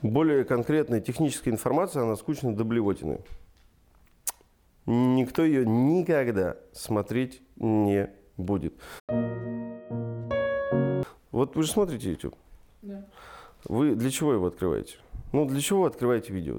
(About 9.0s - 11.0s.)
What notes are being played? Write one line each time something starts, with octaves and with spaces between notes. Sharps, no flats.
A#2 F#3 A#3 D#5
A#2 A#3
C#5
C#3 F#3 A#3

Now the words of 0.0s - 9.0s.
Более конкретная техническая информация, она скучна до блевотины. Никто ее никогда смотреть не будет.